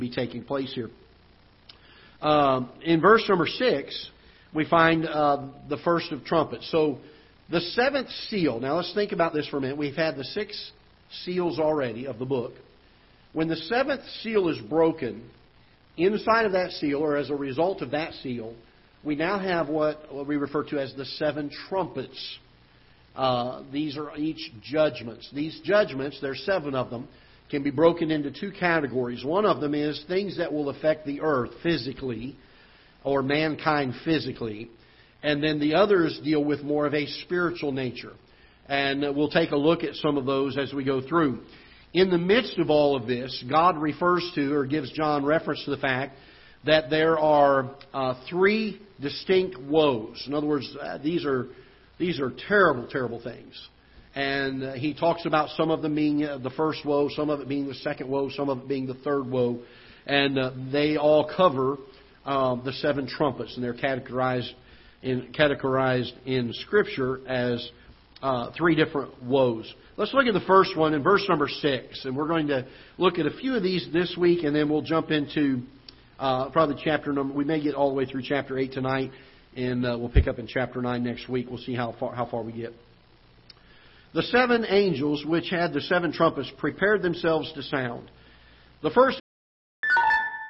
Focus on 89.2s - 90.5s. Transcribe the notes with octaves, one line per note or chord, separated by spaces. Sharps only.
A6
F#6
A#5
A5
A6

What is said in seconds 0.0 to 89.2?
be taking place here. Um, in verse number six, we find uh, the first of trumpets. So the seventh seal. Now let's think about this for a minute. We've had the six seals already of the book. When the seventh seal is broken, inside of that seal, or as a result of that seal, we now have what, what we refer to as the seven trumpets. Uh, these are each judgments. These judgments, there's seven of them, can be broken into two categories. One of them is things that will affect the earth physically, or mankind physically. And then the others deal with more of a spiritual nature. And we'll take a look at some of those as we go through. In the midst of all of this, God refers to or gives John reference to the fact that there are uh, three distinct woes. In other words, uh, these are these are terrible, terrible things. And uh, he talks about some of them being uh, the first woe, some of it being the second woe, some of it being the third woe. And uh, they all cover um, the seven trumpets, and they're categorized in, categorized in Scripture as three different woes. Let's look at the first one in verse number six, and we're going to look at a few of these this week, and then we'll jump into probably chapter number. We may get all the way through chapter eight tonight, and we'll pick up in chapter nine next week. We'll see how far how far we get. The seven angels which had the seven trumpets prepared themselves to sound. The first